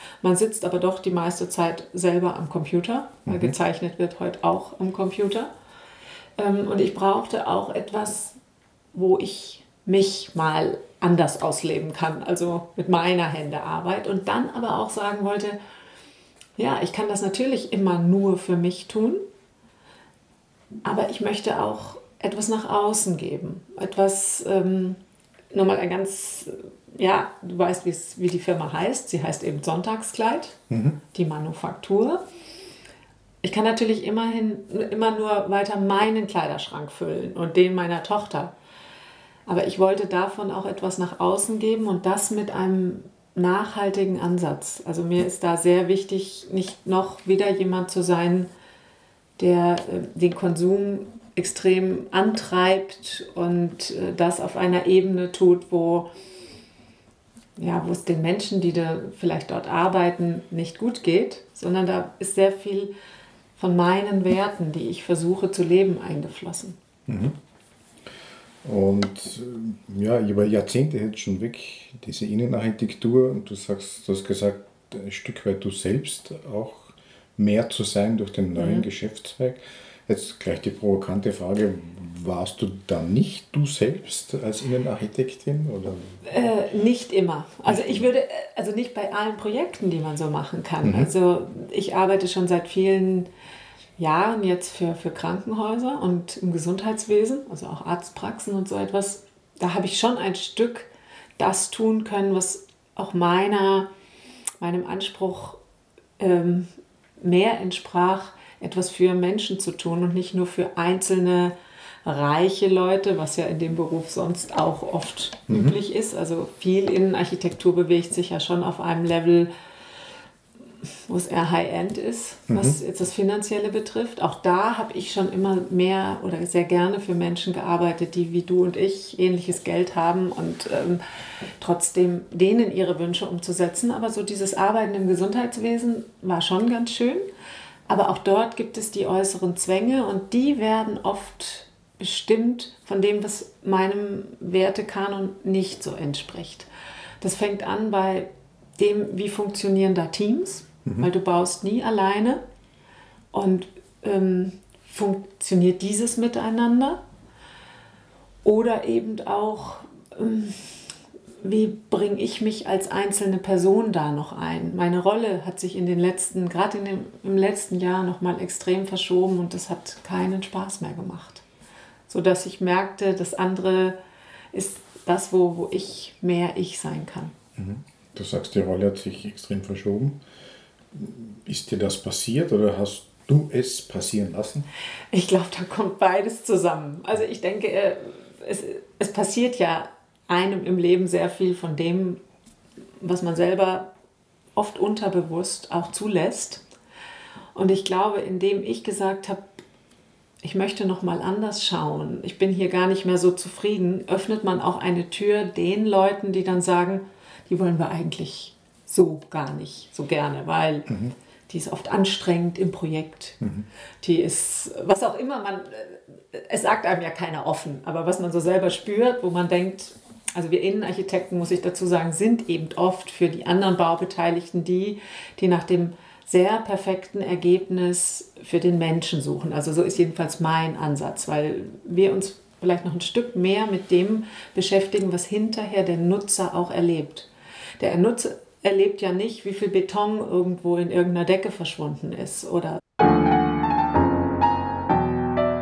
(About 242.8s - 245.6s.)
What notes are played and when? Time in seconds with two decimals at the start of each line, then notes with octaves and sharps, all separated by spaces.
242.99 D#2 D3 F3 A3 F#5 G#5
243.26 G5
243.31 F#5 G#5
243.63 A5
243.70 G#5
243.78 G5 A5
243.94 F#1 F2 C#3 F3 G#5 A#5
244.41 G#5 A#5
244.89 E2 B2 F#3 G5 A5
245.37 D5 E5